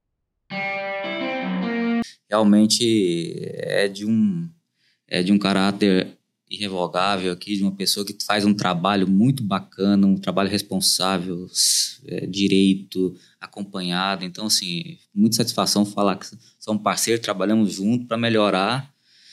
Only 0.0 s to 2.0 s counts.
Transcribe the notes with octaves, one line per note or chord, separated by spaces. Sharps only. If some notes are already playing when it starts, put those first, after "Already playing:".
G3
E4
C4
F#2
A#3